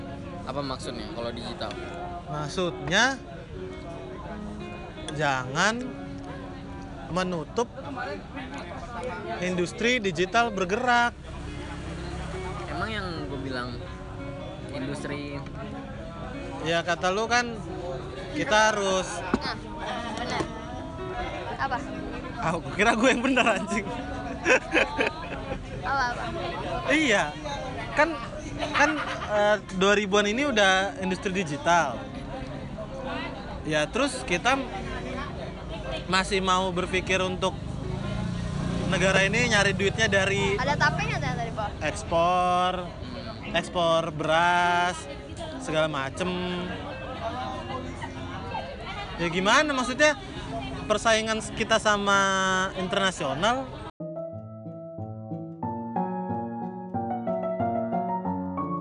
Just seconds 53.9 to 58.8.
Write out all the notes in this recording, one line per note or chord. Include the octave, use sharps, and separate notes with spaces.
E3 D#5
E5
A2
E3
A2
E3
A#2 A5
F#3 G#5
A#2
F#3
A#2 G5
F#5
F#3 E5
E5
A#2 F5
E5
F#3 F5
A#5
F#2 A5
D3 F3 C#6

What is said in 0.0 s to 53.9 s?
Apa maksudnya kalau digital? Maksudnya jangan menutup industri digital bergerak. emang yang gue bilang industri Ya kata lu kan kita harus nah benar apa Ah, gua kira gue yang bener anjing. apa apa iya. Kan kan eh, 2000-an ini udah industri digital. Ya, terus kita masih mau berpikir untuk negara ini nyari duitnya dari ada tapenya di bawah ekspor, ekspor beras, segala macem. Ya gimana maksudnya persaingan kita sama internasional